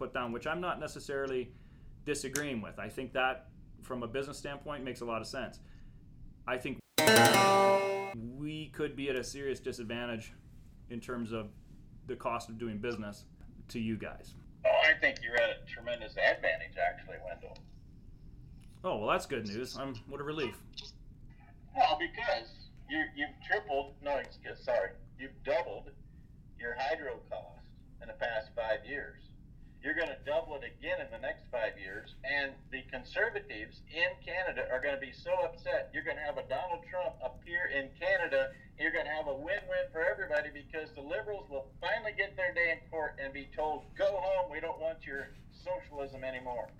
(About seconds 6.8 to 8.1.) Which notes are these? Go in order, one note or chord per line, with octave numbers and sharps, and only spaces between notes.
D#3
A3
A#2
D3
G3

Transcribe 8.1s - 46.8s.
we could be at a serious disadvantage in terms of the cost of doing business to you guys. Oh, I think you're at a tremendous advantage, actually, Wendell. Oh well, that's good news. I'm what a relief. Well, because you you've tripled. No, excuse, sorry, you've doubled your hydro cost in the past five years. You're going to double it again in the next five years, and the conservatives in Canada are going to be so upset. You're going to have a Donald in Canada. You're going to have a win-win for everybody because the liberals will finally get their day in court and be told, "Go home. We don't want your socialism anymore."